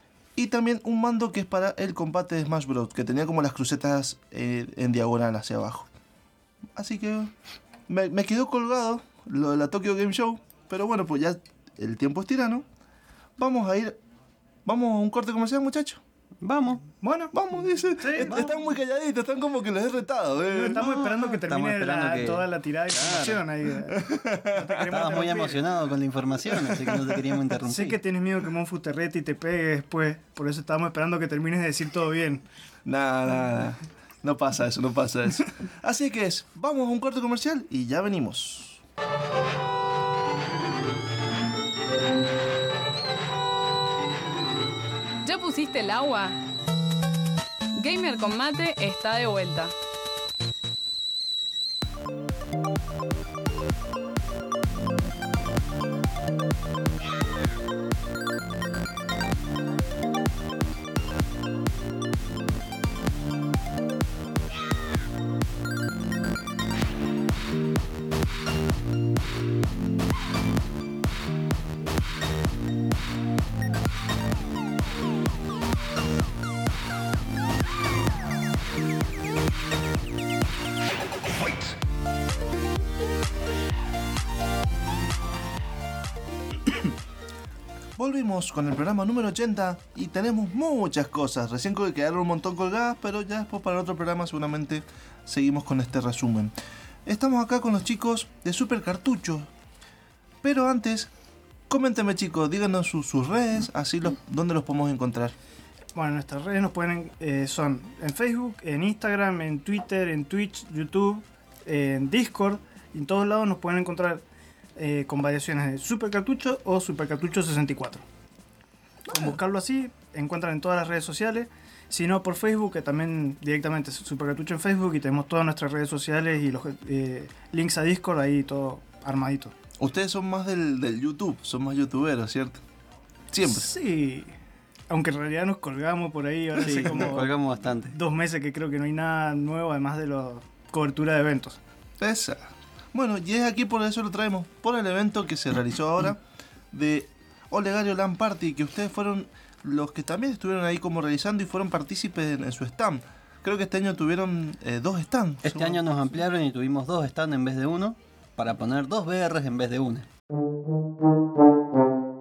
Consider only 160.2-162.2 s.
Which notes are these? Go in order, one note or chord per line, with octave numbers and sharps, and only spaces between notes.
D3
D#3
D#3
D3
C3